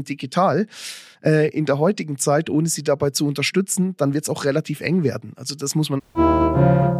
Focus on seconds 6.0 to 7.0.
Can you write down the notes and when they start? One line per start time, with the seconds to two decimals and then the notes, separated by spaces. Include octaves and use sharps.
6.17 D#2 E4
6.54 C#3 F3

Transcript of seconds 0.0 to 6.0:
digital äh, in der heutigen Zeit, ohne sie dabei zu unterstützen, dann wird es auch relativ eng werden. Also das muss man